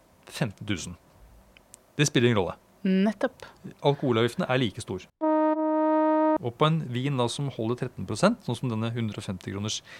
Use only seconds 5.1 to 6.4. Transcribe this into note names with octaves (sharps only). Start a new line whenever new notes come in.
D#4
D#4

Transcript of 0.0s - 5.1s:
15 000. Det spiller ingen rolle. Nettopp. Alkoholavgiften er like stor.